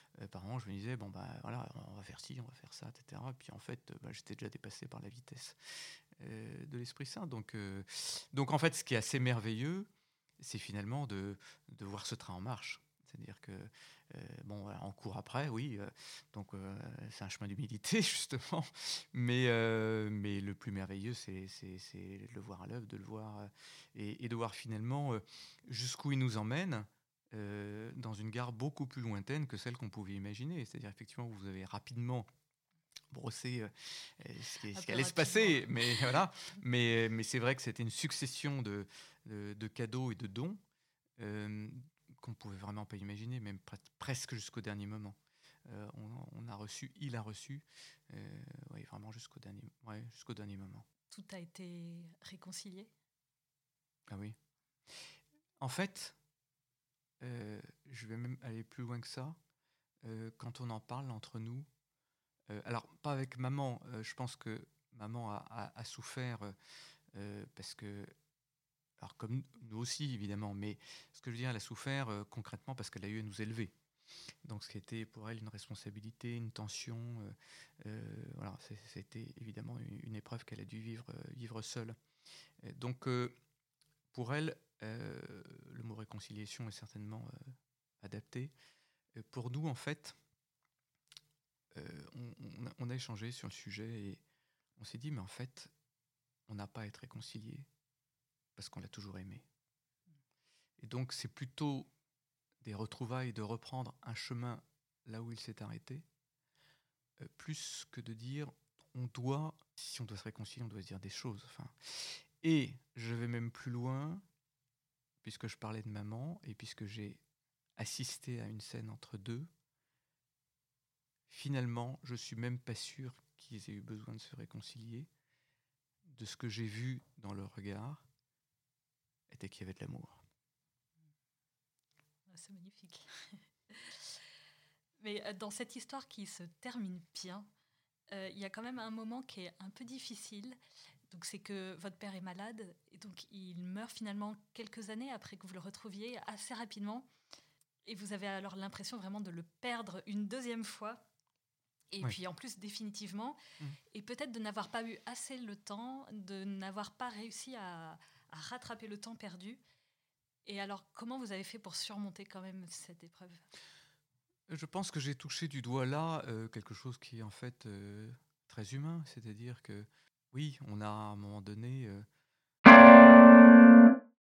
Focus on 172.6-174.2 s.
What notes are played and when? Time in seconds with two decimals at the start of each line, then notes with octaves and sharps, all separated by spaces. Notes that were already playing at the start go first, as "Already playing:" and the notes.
172.66 A3 A#3 C4 D4 C#5 D5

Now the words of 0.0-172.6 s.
euh, par moment je me disais bon bah voilà, on va faire ci, on va faire ça, etc. Et puis en fait, bah, j'étais déjà dépassé par la vitesse euh, de l'Esprit Saint. Donc, donc en fait, ce qui est assez merveilleux, c'est finalement de, de voir ce train en marche. C'est-à-dire que, euh, bon, on court après, oui, euh, donc euh, c'est un chemin d'humilité, justement, mais, mais le plus merveilleux, c'est de le voir à l'œuvre, de le voir, et, de voir finalement jusqu'où il nous emmène. dans une gare beaucoup plus lointaine que celle qu'on pouvait imaginer. C'est-à-dire, effectivement, vous avez rapidement brossé ce qui, allait se passer, mais voilà. Mais, mais c'est vrai que c'était une succession de, de, cadeaux et de dons qu'on pouvait vraiment pas imaginer, même presque jusqu'au dernier moment. Euh, on, a reçu, il a reçu, euh, vraiment jusqu'au dernier, jusqu'au dernier moment. Tout a été réconcilié? Ah oui. En fait, euh, je vais même aller plus loin que ça. quand on en parle entre nous, alors pas avec maman, je pense que maman a souffert parce que alors comme nous aussi évidemment, mais ce que je veux dire, elle a souffert euh, concrètement parce qu'elle a eu à nous élever. Donc ce qui était pour elle une responsabilité, une tension, euh, euh, voilà, c'était évidemment une, épreuve qu'elle a dû vivre, vivre seule. donc pour elle, le mot réconciliation est certainement adapté. pour nous, en fait, on, on, a échangé sur le sujet et on s'est dit, mais en fait, on n'a pas à être réconcilié parce qu'on l'a toujours aimé. Et donc c'est plutôt des retrouvailles de reprendre un chemin là où il s'est arrêté, euh, plus que de dire on doit, si on doit se réconcilier, on doit se dire des choses. Enfin, et je vais même plus loin, puisque je parlais de maman et puisque j'ai assisté à une scène entre deux. Finalement, je suis même pas sûr qu'ils aient eu besoin de se réconcilier. De ce que j'ai vu dans leur regard, était qu'il y avait de l'amour. Ah, c'est magnifique. Mais euh, dans cette histoire qui se termine bien, euh, il y a quand même un moment qui est un peu difficile. Donc c'est que votre père est malade et donc il meurt finalement quelques années après que vous le retrouviez assez rapidement. Et vous avez alors l'impression vraiment de le perdre une deuxième fois. Et puis en plus définitivement. Mmh. Et peut-être de n'avoir pas eu assez le temps, de n'avoir pas réussi à, à rattraper le temps perdu. Et alors, comment vous avez fait pour surmonter quand même cette épreuve? Je pense que j'ai touché du doigt là euh, quelque chose qui est en fait euh, très humain, c'est-à-dire que oui, on a à un moment donné euh,